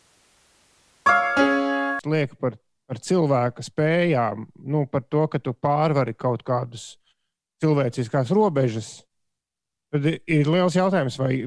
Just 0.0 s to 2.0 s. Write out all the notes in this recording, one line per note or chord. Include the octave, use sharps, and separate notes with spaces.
C#5 F5 C#6 D6 E6
C#4 G#4